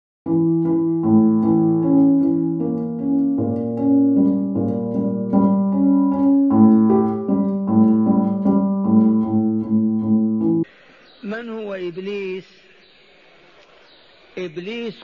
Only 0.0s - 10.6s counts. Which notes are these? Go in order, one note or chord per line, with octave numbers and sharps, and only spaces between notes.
E3
E3
A2
E3
C#4
E3
A#3
C#4
A#2
C#4
G3
A#2
G3
G3
C#4
C#4
A2
G4
G3
A2
G3
G3
A2
A2
A2
A2
E3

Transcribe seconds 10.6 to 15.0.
من هو إبليس؟ إبليس